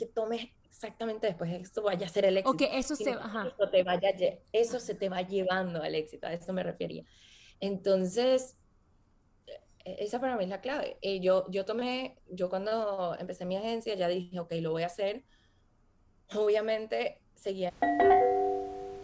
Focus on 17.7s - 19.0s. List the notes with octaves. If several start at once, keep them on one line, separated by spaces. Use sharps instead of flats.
D4 F5
G4 F5
F#5
B4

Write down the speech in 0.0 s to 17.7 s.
que tomes exactamente después de esto vaya a ser el éxito. O que eso se, ajá. Eso, te vaya, eso se te va llevando al éxito, a eso me refería. Entonces, e-, esa para mí es la clave. Eh, yo, yo tomé, yo cuando empecé mi agencia ya dije, ok, lo voy a hacer. Obviamente seguía